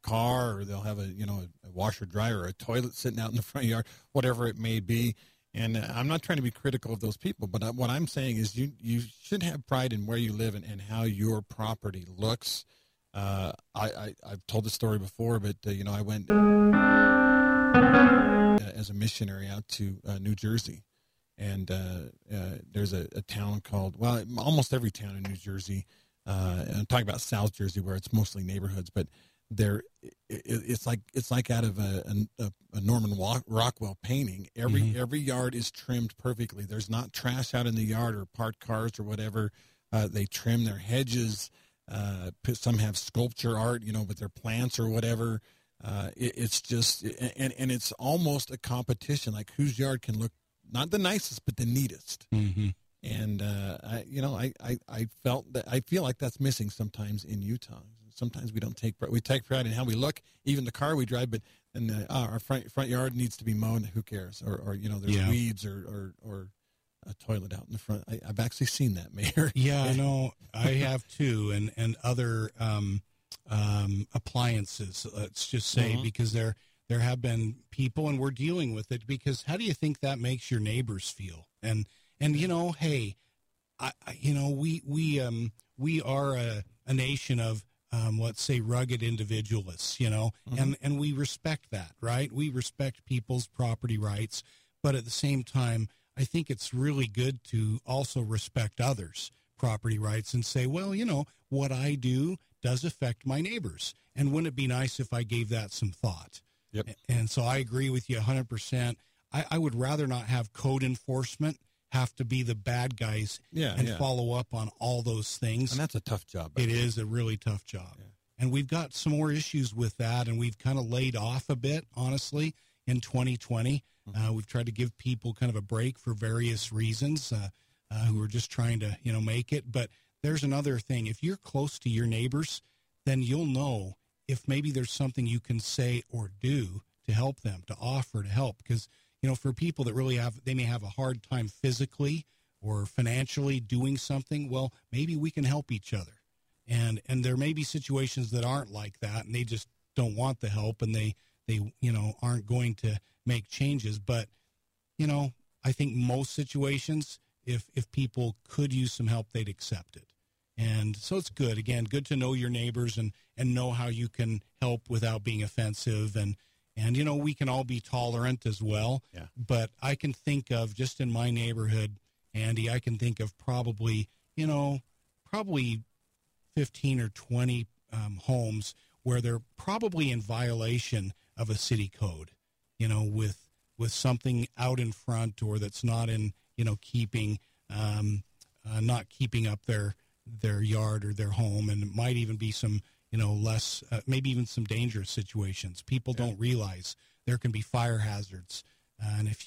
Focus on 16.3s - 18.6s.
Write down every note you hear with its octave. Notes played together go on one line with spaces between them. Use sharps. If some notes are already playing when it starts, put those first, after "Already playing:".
Already playing: G#3
C4 D4
B3
C4
B3 C#4
C4
G#3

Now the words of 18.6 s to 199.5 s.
uh, as a missionary out to uh, New Jersey, and uh, uh, there's a, a town called well almost every town in New Jersey. Uh, I'm talking about South Jersey where it's mostly neighborhoods, but there it, it's like it's like out of a, a, a Norman Rockwell painting. Every every yard is trimmed perfectly. There's not trash out in the yard or parked cars or whatever. Uh, they trim their hedges. Uh, some have sculpture art, you know, with their plants or whatever. Uh, it, it's just and and it's almost a competition, like whose yard can look not the nicest but the neatest. Mm-hmm. And uh, I, you know, I, I, I felt that I feel like that's missing sometimes in Utah. Sometimes we don't take we take pride in how we look, even the car we drive, but and uh, oh, our front front yard needs to be mown. Who cares? Or, or you know, there's Yeah. weeds or, or or a toilet out in the front. I, I've actually seen that, Mayor. Yeah, I know. I have too, and and other um, um, appliances. Let's just say Mhm. because there there have been people, and we're dealing with it. Because how do you think that makes your neighbors feel? And and you know, hey, I, I you know we we um we are a, a nation of um, let's say rugged individualists, you know, and and we respect that, right? We respect people's property rights, but at the same time, I think it's really good to also respect others' property rights and say, well, you know, what I do does affect my neighbors, and wouldn't it be nice if I gave that some thought? Yep. And so I agree with you 100%. I, I would rather not have code enforcement have to be the bad guys Yeah, and yeah. follow up on all those things. And that's a tough job. It is a really tough job. And we've got some more issues with that, and we've kind of laid off a bit, honestly, in 2020. Uh, we've tried to give people kind of a break for various reasons uh, uh, who are just trying to, you know, make it. But there's another thing. If you're close to your neighbors, then you'll know if maybe there's something you can say or do to help them, to offer to help. Because, you know, for people that really have, they may have a hard time physically or financially doing something, well, maybe we can help each other. And and there may be situations that aren't like that, and they just don't want the help, and they they you know aren't going to make changes. But you know, I think most situations, if if people could use some help, they'd accept it. And so it's good. Again, good to know your neighbors and and know how you can help without being offensive and and you know we can all be tolerant as well. Yeah. But I can think of just in my neighborhood, Andy, I can think of probably you know probably 15 or 20 um, homes where they're probably in violation of a city code, you know, with with something out in front or that's not in, you know, keeping, um, uh, not keeping up their their yard or their home, and it might even be some, you know, less, uh, maybe even some dangerous situations. People don't realize there can be fire hazards, and if